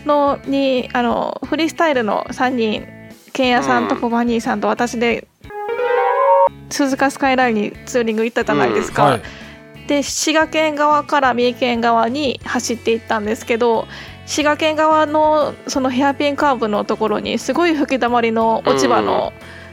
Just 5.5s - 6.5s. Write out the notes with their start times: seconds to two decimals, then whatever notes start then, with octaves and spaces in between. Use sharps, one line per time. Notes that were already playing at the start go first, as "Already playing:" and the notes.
Already playing: G#4
5.69 A#4
5.78 B4
5.88 C5
5.97 C#5 G5
6.07 B5
6.16 C6
6.26 A#5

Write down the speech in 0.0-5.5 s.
のにあのフリースタイルの3人 ケンヤさんとうんコバニーさんと私で